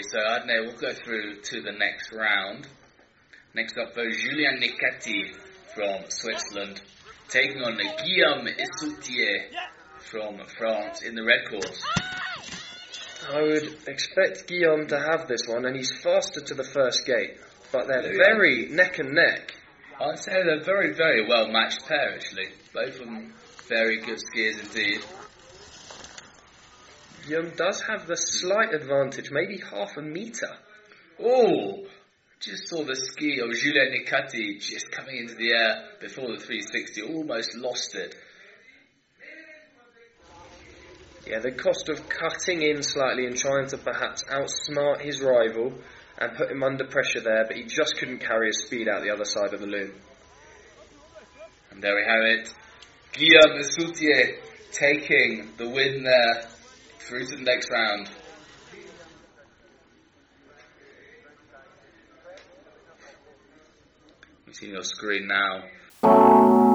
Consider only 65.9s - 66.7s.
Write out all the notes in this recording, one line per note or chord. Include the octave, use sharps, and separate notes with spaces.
B2 F#3 A3 C#4